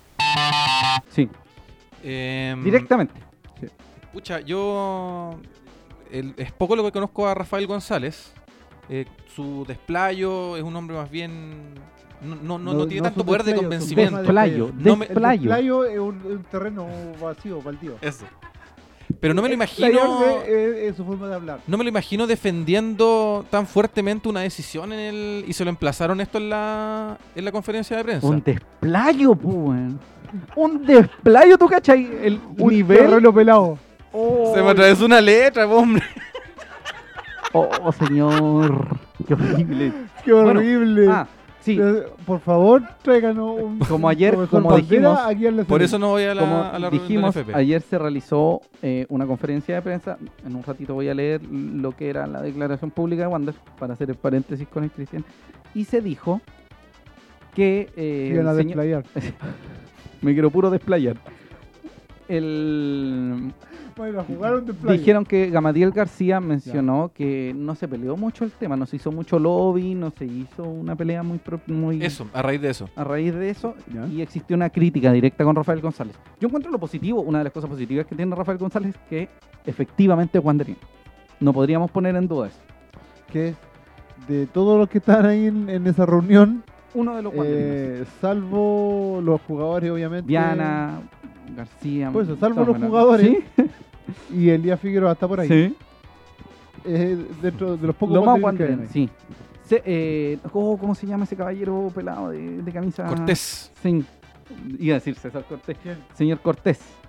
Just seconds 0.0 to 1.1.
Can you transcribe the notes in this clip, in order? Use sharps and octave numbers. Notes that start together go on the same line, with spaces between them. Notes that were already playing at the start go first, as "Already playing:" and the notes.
D3
D3
D3
C3
C3